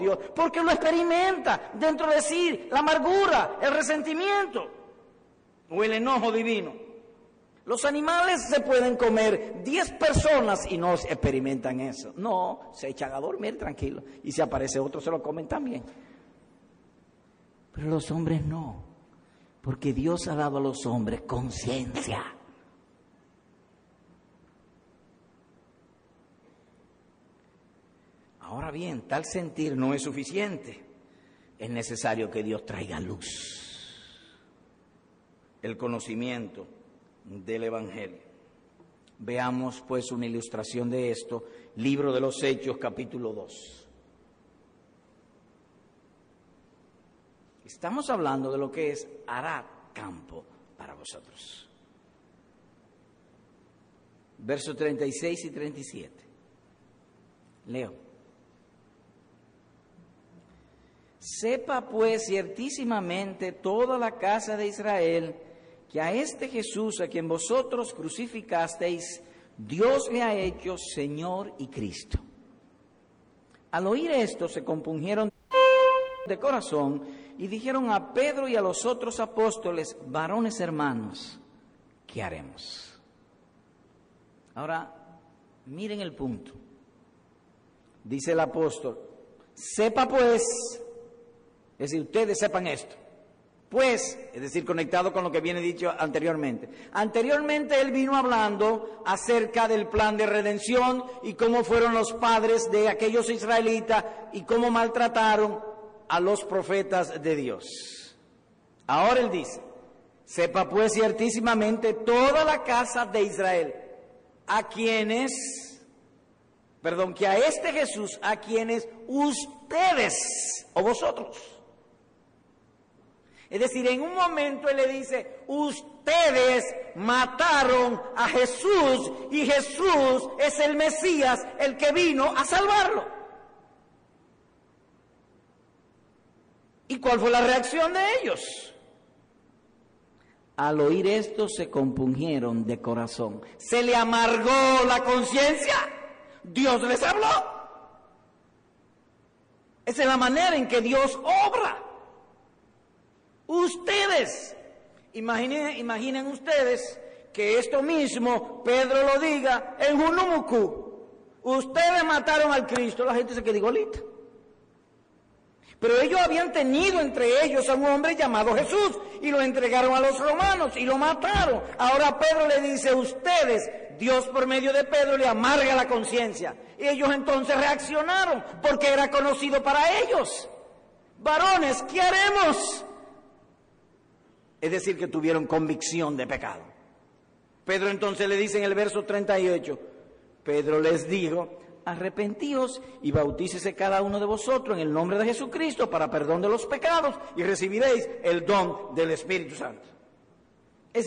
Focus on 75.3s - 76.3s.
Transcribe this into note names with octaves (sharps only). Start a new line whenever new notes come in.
C5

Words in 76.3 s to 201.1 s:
de corazón y dijeron a Pedro y a los otros apóstoles, varones hermanos, ¿qué haremos? Ahora, miren el punto. Dice el apóstol, sepa pues, es decir, ustedes sepan esto, pues, es decir, conectado con lo que viene dicho anteriormente. Anteriormente él vino hablando acerca del plan de redención y cómo fueron los padres de aquellos israelitas y cómo maltrataron a los profetas de Dios. Ahora él dice, sepa pues ciertísimamente toda la casa de Israel, a quienes, perdón, que a este Jesús, a quienes ustedes o vosotros, es decir, en un momento Él le dice, ustedes mataron a Jesús y Jesús es el Mesías, el que vino a salvarlo. ¿Y cuál fue la reacción de ellos? Al oír esto se compungieron de corazón. Se le amargó la conciencia. Dios les habló. Esa es la manera en que Dios obra. Ustedes, imaginen, imaginen ustedes que esto mismo Pedro lo diga en Junumuku. Ustedes mataron al Cristo, la gente se queda igualita. Pero ellos habían tenido entre ellos a un hombre llamado Jesús y lo entregaron a los romanos y lo mataron. Ahora Pedro le dice, ustedes, Dios por medio de Pedro le amarga la conciencia. Y ellos entonces reaccionaron porque era conocido para ellos. Varones, ¿qué haremos? Es decir, que tuvieron convicción de pecado. Pedro entonces le dice en el verso 38, Pedro les dijo, arrepentíos y bautícese cada uno de vosotros en el nombre de Jesucristo para perdón de los pecados y recibiréis el don del Espíritu Santo. Es